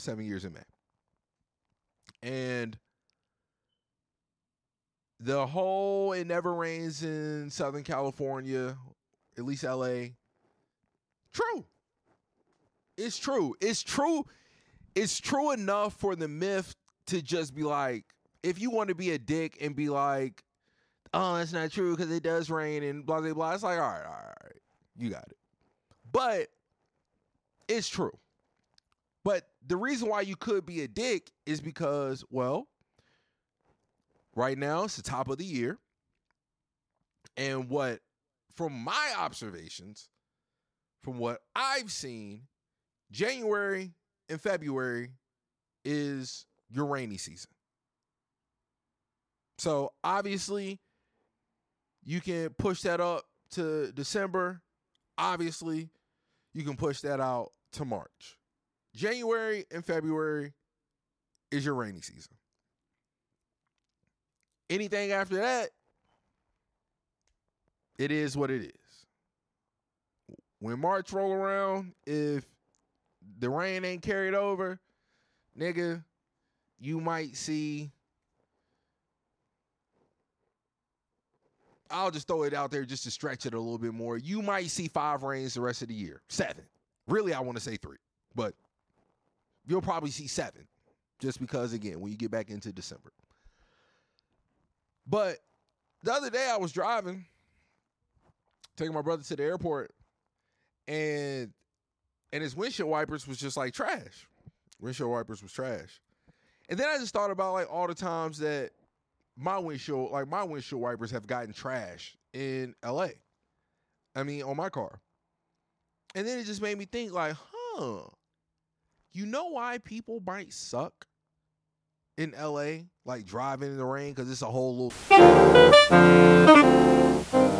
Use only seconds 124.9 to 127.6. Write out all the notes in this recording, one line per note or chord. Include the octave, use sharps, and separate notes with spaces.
G4
D#2 D3 F3 F4
G4
B4
D5
F2 D3 F3
D#4
D4
D2 D3 F3 C4
G2 D#3 C4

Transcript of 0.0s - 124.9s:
seven years in May. And the whole it never rains in Southern California, at least LA. True. It's true. It's true. It's true enough for the myth to just be like, if you want to be a dick and be like, oh, that's not true because it does rain and blah, blah, blah. It's like, all right, all right, all right. You got it. But it's true. But the reason why you could be a dick is because, well, right now it's the top of the year. And what, from my observations, from what I've seen, January and February is your rainy season. So obviously, you can push that up to December. Obviously, you can push that out to March. January and February is your rainy season. Anything after that, it is what it is. When March roll around, if the rain ain't carried over, nigga, you might see. I'll just throw it out there just to stretch it a little bit more. You might see five rains the rest of the year. Seven. Really, I want to say three, but you'll probably see seven just because, again, when you get back into December. But the other day I was driving, taking my brother to the airport, and and his windshield wipers was just like trash. Windshield wipers was trash. And then I just thought about like all the times that my windshield, like my windshield wipers have gotten trash in LA. I mean, on my car. And then it just made me think like, huh. You know why people might suck in LA, like driving in the rain, because it's a whole little